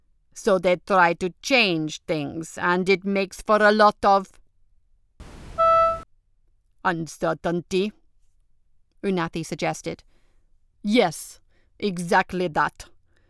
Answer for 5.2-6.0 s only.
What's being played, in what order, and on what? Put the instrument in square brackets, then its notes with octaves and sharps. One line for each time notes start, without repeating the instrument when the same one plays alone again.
[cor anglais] E5